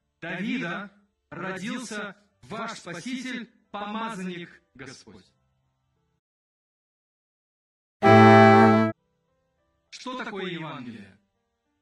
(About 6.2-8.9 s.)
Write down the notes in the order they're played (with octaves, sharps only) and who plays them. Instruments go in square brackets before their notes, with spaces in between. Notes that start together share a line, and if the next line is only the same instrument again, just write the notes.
[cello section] A2 [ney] A3 [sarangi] E4 [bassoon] G4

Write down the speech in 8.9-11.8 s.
Что такое Евангелие?